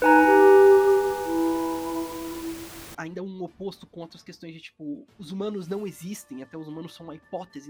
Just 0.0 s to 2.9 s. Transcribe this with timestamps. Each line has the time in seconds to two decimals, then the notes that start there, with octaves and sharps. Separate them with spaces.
0.02 D#4 B4 G#5 A#5
0.26 G4
1.26 E4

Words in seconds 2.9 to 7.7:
ainda um oposto com outras questões de, tipo, os humanos não existem, até os humanos são uma hipótese